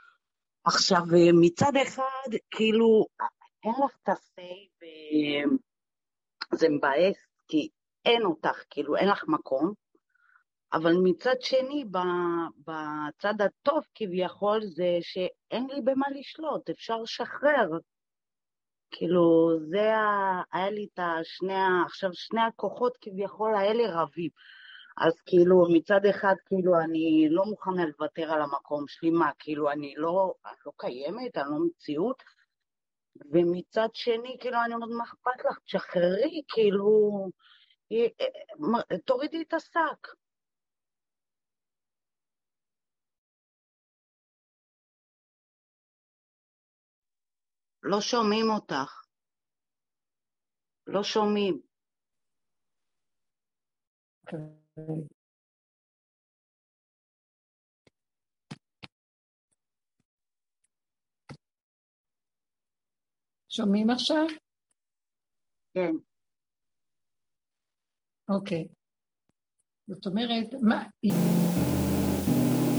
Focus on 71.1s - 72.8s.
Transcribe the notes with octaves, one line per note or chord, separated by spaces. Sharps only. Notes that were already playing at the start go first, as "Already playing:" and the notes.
Already playing: D3 F3 A3 C4
E2 C3 G3 D4
C3 E3 B3 D4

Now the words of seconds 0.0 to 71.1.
עכשיו, אה, מצד אחד, כאילו, אין לך את ה-say, וזה מבאס, כי אין אותך, כאילו, אין לך מקום. אבל מצד שני, בצד הטוב כביכול, זה שאין לי במה לשלוט, אפשר לשחרר. כאילו, זה ה... היה לי את השני, עכשיו שני הכוחות כביכול האלה רבים. אז כאילו, מצד אחד, כאילו, אני לא מוכנה לוותר על המקום שלי, מה, כאילו, אני לא, אני לא קיימת, אני לא מציאות, ומצד שני, כאילו, אני אומרת, מה אכפת לך? תשחררי, כאילו, אה, אה, תורידי את השק. לא שומעים אותך. לא שומעים. שומעים עכשיו? כן. אוקיי. זאת אומרת, מה,